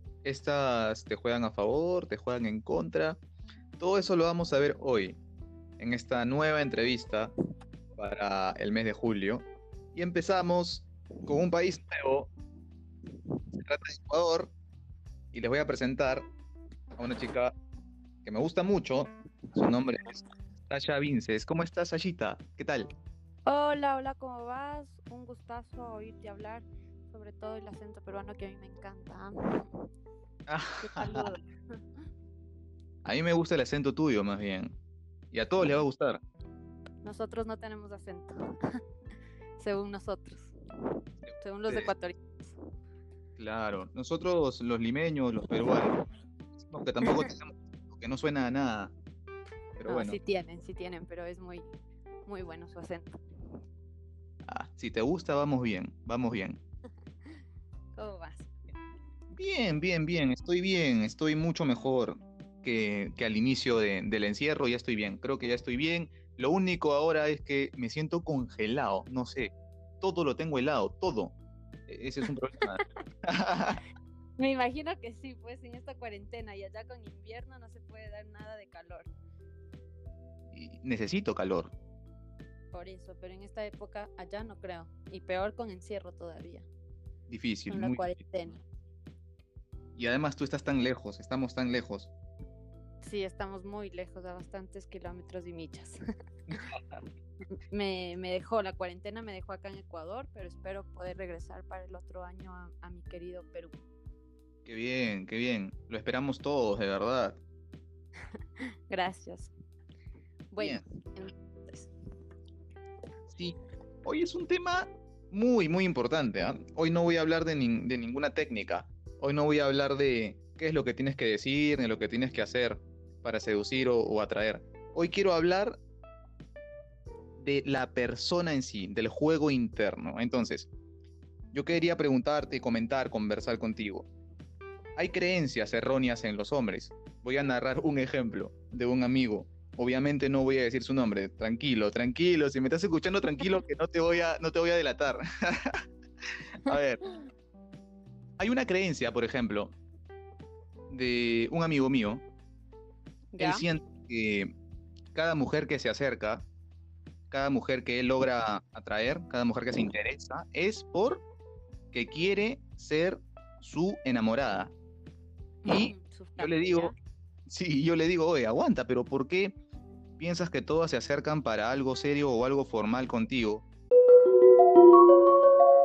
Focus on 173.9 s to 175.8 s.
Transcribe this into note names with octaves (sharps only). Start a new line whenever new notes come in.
B4
B4
F#4
F#4
F5
F4
C#6
C#5
C#6
C#5
F5